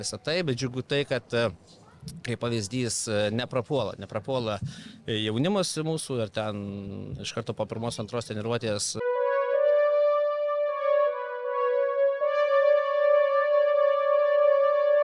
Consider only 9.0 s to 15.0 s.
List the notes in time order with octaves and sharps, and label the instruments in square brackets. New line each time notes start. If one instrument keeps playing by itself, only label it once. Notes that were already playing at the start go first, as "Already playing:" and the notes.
Already playing: [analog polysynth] B4
C#5
D5
D5
C#5
B4
C#5
D5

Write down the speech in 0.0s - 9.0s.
visą tai, bet džiugu tai, kad e, kaip pavyzdys e, neprapuola, neprapuola e, jaunimas mūsų ir ten iš karto po pirmos antros treniruotės